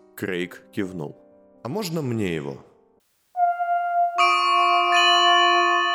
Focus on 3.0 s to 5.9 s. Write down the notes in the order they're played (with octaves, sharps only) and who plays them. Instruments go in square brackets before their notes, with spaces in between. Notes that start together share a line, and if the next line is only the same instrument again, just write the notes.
[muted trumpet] F5
[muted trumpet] F4 [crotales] C#6 D#6 D7
[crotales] A6 D#7 F#7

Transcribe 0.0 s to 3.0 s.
Крейг кивнул. «А можно мне его?»